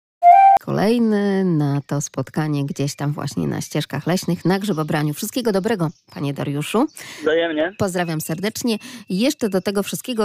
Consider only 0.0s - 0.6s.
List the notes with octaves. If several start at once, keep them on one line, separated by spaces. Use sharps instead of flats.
F5
G5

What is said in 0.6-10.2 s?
kolejny na to spotkanie gdzieś tam właśnie na ścieżkach leśnych, na grzybobraniu. Wszystkiego dobrego, Panie Dariuszu. Wzajemnie. Pozdrawiam serdecznie. Jeszcze do tego wszystkiego,